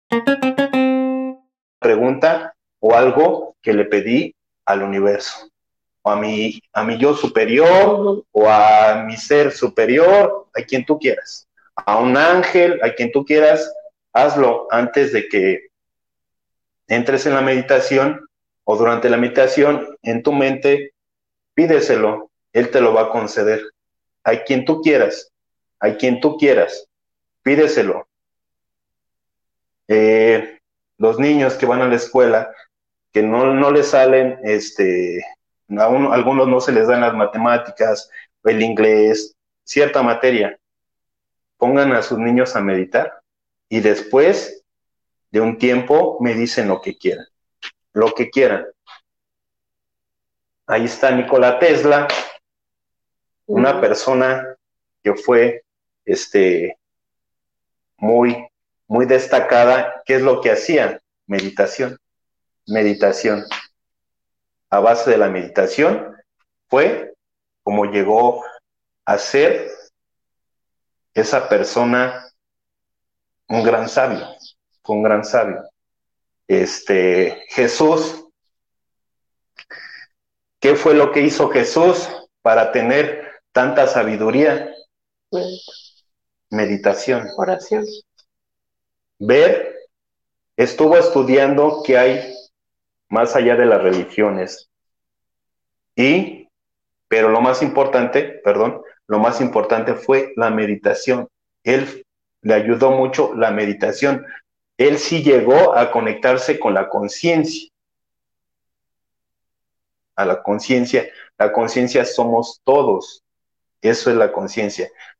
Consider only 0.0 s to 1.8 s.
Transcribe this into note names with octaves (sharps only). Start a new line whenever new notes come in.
A#3
C#4
C4
C#4
C4